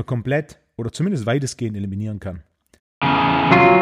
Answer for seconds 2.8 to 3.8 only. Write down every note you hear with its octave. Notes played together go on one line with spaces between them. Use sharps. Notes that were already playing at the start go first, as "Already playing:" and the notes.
E2 C#3
F#3 F4